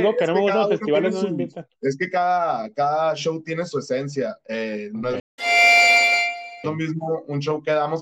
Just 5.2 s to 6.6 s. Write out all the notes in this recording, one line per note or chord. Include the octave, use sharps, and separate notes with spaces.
F5 D7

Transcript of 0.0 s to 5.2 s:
digo que no me gustan los festivales, no me invitan. Es que cada, cada show tiene su esencia. Eh, no es